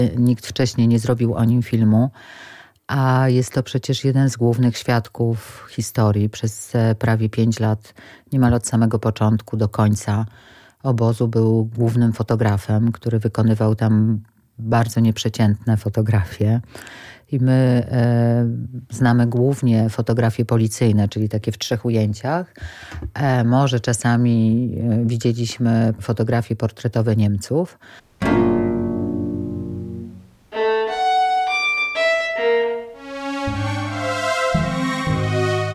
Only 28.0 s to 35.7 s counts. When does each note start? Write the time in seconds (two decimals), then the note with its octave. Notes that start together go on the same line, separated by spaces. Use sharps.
28.22 G1 F#2 A#2 C#3 D4
30.53 A3
30.89 F#5
31.49 D6
31.95 E5
32.36 A#3
32.93 C#4
33.47 G#2 D4 G5 C#6
33.82 C5 E5 F5
34.54 D#3 F3 G#3 C4 C#6 A#6
35.07 G#2 D#3 F#4 D#5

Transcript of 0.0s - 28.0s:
nikt wcześniej nie zrobił o nim filmu. A jest to przecież jeden z głównych świadków historii przez prawie pięć lat, niemal od samego początku do końca obozu był głównym fotografem, który wykonywał tam bardzo nieprzeciętne fotografie. I my e, znamy głównie fotografie policyjne, czyli takie w trzech ujęciach. E, może czasami e, widzieliśmy fotografie portretowe Niemców,